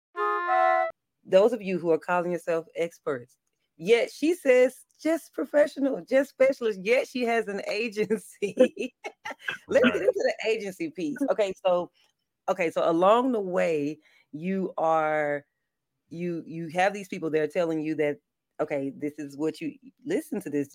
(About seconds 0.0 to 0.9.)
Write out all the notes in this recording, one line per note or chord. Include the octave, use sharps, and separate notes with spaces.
F4 G#4
E5 F#5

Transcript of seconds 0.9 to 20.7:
those of you who are calling yourself experts, yet she says just professional, just specialist, yet she has an agency. Let's get into the agency piece. Okay, so okay, so along the way, you are you you have these people that are telling you that okay, this is what you listen to this.